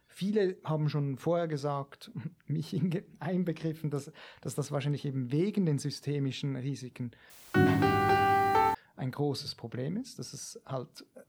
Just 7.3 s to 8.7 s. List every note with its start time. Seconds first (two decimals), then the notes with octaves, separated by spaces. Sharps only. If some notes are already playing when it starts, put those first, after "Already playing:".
7.54 A1 G2 D#3 F#4
7.82 G4
8.09 G4
8.55 A4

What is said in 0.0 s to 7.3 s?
Viele haben schon vorher gesagt, mich einbegriffen, dass, dass das wahrscheinlich eben wegen den systemischen Risiken